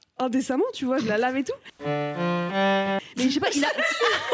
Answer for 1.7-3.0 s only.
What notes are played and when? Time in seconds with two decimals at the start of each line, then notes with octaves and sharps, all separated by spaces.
1.81 D3
2.17 F3
2.52 G3